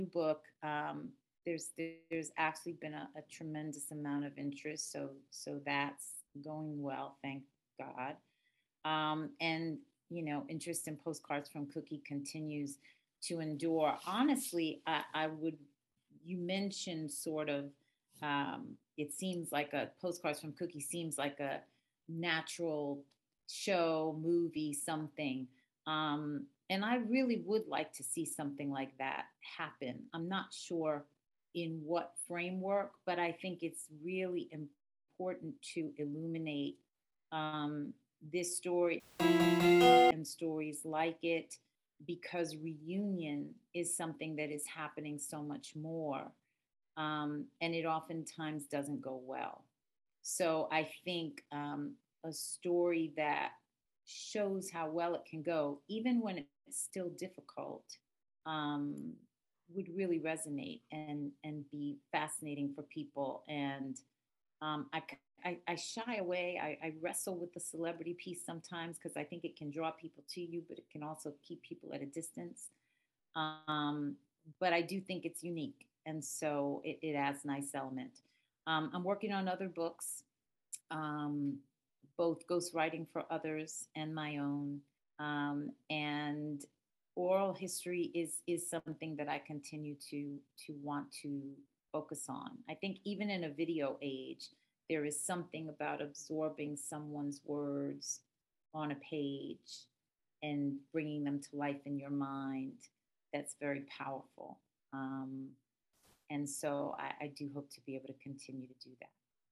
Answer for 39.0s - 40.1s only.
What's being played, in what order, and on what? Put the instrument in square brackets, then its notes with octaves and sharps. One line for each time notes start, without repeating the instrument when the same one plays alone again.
[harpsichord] F3 [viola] E4
[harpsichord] F3
[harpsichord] F3 [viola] F4
[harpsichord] B3